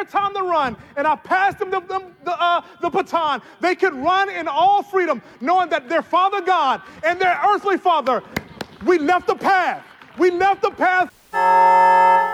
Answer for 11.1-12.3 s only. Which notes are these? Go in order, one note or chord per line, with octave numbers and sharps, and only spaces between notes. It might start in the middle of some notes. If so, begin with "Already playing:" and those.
F#3 G#4 A4 A5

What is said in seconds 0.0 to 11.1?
time to run and I pass them the, the, the, uh, the baton, they can run in all freedom, knowing that their Father God and their earthly Father, we left the path. We left the path